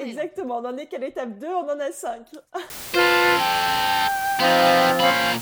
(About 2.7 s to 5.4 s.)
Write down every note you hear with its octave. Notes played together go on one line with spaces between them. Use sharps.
F4 A4 B4 C5
G5
F3 B3 C4 D#4 F4
A#2 C#4 C5 F5 B5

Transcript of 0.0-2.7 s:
Exactement, on en est qu'à l'étape 2, on en a 5.